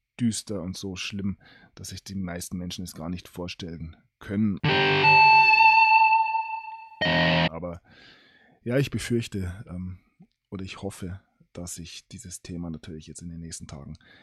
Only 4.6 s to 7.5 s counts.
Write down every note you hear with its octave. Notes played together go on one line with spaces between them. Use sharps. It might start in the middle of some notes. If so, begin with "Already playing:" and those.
D3 G4
A5
E2 D#5